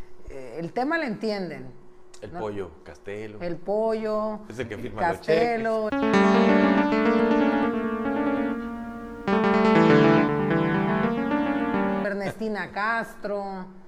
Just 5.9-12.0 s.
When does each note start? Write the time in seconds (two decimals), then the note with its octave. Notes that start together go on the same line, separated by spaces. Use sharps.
5.92 C#4
6.02 A3
6.13 G3
6.24 A3
6.34 A#3
6.49 D4
6.64 C#4
6.77 D4
6.92 A3
7.05 A#3
7.20 A#3
7.31 D4
7.41 C#4
7.52 C#4
7.63 A#3
7.73 A3
7.84 A3
8.05 C#4
8.16 D4
8.26 C#4
8.37 A#3
9.27 G3
9.33 A3
9.44 G3
9.54 A3
9.65 A3
9.75 E3
9.90 D3
10.04 E3
10.17 D3
10.29 D3
10.39 G3
10.50 E3
10.74 G3
10.89 A3
11.03 A#3
11.17 C#4
11.31 D4
11.46 C#4
11.60 A#3
11.74 G3